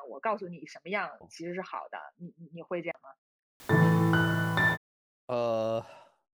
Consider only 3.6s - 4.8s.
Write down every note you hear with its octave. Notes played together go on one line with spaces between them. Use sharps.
A2 E3 A6
F#6
A6